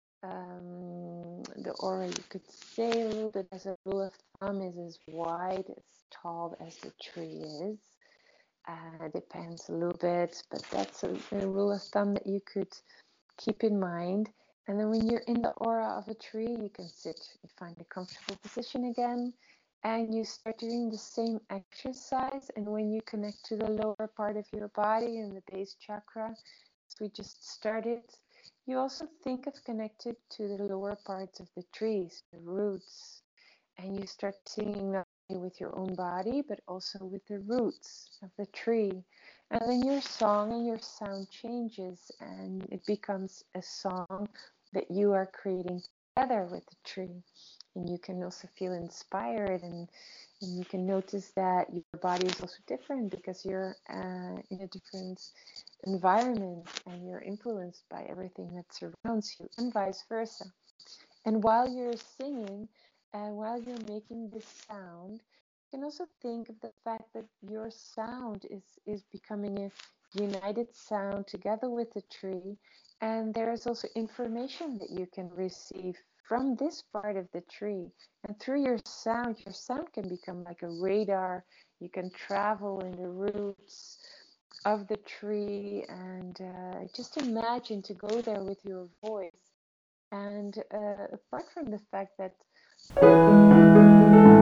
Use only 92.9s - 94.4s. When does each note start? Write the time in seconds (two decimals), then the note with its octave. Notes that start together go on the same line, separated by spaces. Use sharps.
92.97 C#5
93.01 E3 G#4 B4
93.27 G#3
93.51 E3
93.75 G#3 G#4
94.00 G#3
94.13 A4
94.25 A2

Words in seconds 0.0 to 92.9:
um, the aura you could say a little bit as a rule of thumb is as wide as tall as the tree is. Uh, depends a little bit but that's a, a rule of thumb that you could keep in mind and then when you're in the aura of a tree you can sit you find a comfortable position again and you start doing the same exercise. And when you connect to the lower part of your body and the base chakra as we just started you also think of connected to the lower parts of the trees, the roots, and you start singing with your own body but also with the roots of the tree. And then your song and your sound changes and it becomes a song that you are creating together with the tree. And you can also feel inspired and, and you can notice that your body is also different because you're uh, in a different environment and you're influenced by everything that surrounds you and vice versa. And while you're singing and while you're making this sound, you can also think of the fact that your sound is, is becoming a united sound together with the tree. And there is also information that you can receive from this part of the tree. And through your sound, your sound can become like a radar. You can travel in the roots of the tree and uh, just imagine to go there with your voice. And uh, apart from the fact that,